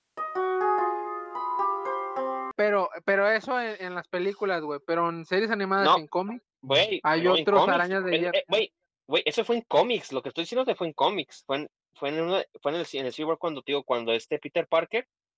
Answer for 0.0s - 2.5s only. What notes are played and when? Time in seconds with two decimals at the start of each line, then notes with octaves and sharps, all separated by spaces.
0.17 D#5
0.35 F#4
0.61 G#4
0.78 F4
1.35 B5
1.59 G4
1.85 C5
2.16 C4